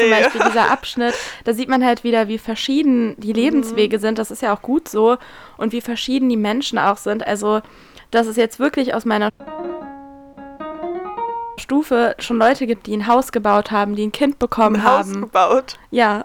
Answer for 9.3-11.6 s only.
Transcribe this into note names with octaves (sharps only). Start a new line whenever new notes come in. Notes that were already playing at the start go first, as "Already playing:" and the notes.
C#4
D#4
F4
C#4
D#4
C#4
C#4
D#4
D#4
F4
F#4
G#4
A#4
A#4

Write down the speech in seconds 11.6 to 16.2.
Stufe schon Leute gibt, die ein Haus gebaut haben, die ein Kind bekommen ein haben. Haus gebaut? Ja.